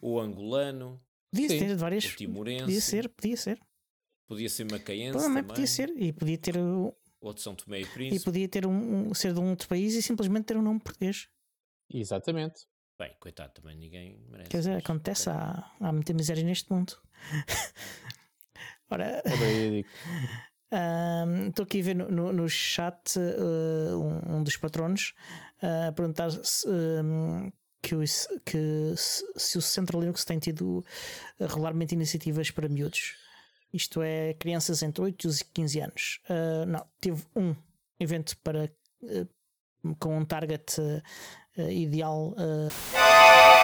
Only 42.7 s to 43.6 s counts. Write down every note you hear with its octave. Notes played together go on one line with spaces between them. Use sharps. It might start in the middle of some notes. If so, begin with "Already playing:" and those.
C5 E5 F#5 A5 D6 D#6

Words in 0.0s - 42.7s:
Ou angolano. Podia Sim. ser de várias. Ou timorense. Podia ser, podia ser. Podia ser macaense Provavelmente podia ser. E podia ter. Ou de São Tomé e Príncipe. E podia ter um, um, ser de um outro país e simplesmente ter um nome português. Exatamente. Bem, coitado, também ninguém merece. Quer dizer, acontece, há, há muita miséria neste mundo. Ora. Estou aqui a ver no, no, no chat uh, um, um, dos patronos uh, a perguntar se, um, que, o, que se, se, o Central Linux tem tido regularmente iniciativas para miúdos. Isto é, crianças entre 8 e 15 anos. Uh, não, teve um evento para com um target ideal